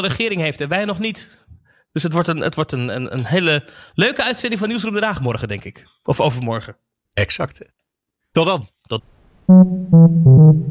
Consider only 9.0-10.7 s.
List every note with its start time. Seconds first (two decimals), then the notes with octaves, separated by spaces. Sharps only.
9.49 F#3
9.92 E3
10.25 C3
10.37 D#3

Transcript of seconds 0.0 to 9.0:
regering heeft en wij nog niet. Dus het wordt een, het wordt een, een, een hele leuke uitzending van Nieuwsroom Den Haag morgen, denk ik. Of overmorgen. Exact. Tot dan. Tot